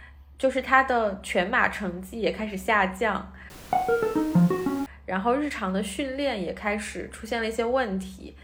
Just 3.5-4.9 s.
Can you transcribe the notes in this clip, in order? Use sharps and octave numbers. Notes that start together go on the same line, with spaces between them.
F#5
A#4
A4
D#4
F3
F#4
C#4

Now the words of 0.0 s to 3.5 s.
就是他的全马成绩也开始下降，